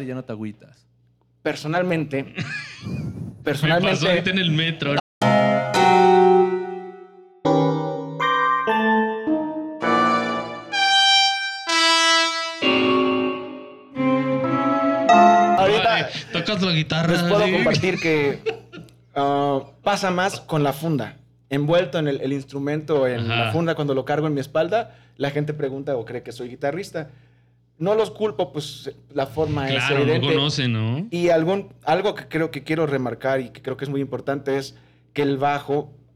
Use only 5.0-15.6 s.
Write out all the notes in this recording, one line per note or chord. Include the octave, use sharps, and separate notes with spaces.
C3 G#3 F5
F#3 F#4 G4
D#3 C#4 G4 A#4 B4
B4 C6 D6 G6 A#6
A3 A5 A6
D#4
A#1 E3 D5 F#5
G5
E4
C4 D#4 F#4 G#4 C#5 D5
C#3 C4
C3 C#4 E4 E5
G#3 F4 A4 F5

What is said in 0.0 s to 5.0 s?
y ya no te agüitas? personalmente, Me pasó personalmente, ahorita en el metro.